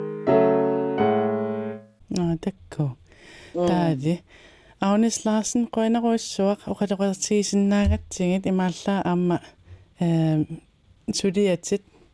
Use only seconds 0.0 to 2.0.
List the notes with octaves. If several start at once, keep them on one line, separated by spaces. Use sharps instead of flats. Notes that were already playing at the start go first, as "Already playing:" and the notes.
Already playing: D#3 G#3
C#3 F#3 A3 E5
A2 G#3 F#5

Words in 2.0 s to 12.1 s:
аа такко. Таади Агнес Ларсен қойнеруиссуақ оқалеқартигисиннаагатсигит имааллаа аама э сулиатсит